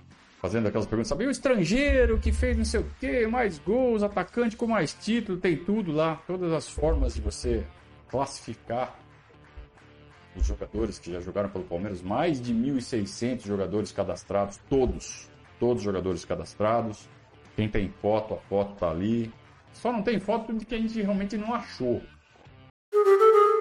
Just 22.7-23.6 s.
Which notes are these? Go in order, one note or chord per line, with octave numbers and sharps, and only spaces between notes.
G#4
G4
A4
G#4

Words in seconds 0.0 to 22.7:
fazendo aquelas perguntas. Sabe o estrangeiro que fez não sei o quê, mais gols, atacante com mais título, tem tudo lá. Todas as formas de você classificar os jogadores que já jogaram pelo Palmeiras. Mais de 1.600 jogadores cadastrados, todos. Todos os jogadores cadastrados. Quem tem foto, a foto tá ali. Só não tem foto de que a gente realmente não achou.